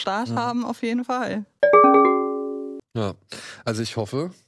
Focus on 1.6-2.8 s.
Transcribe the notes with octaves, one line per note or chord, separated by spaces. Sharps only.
D5
G#4
C#4
G#4
F#4